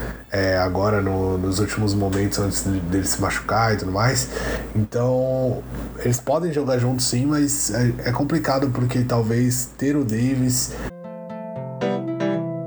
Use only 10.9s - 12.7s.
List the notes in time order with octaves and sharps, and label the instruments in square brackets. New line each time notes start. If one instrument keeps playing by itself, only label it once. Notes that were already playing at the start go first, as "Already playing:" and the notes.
Already playing: [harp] F3 C5
A3
A3
C3
[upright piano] G3 B3 [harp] E4
[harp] E4
[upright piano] E3 G3
[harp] E3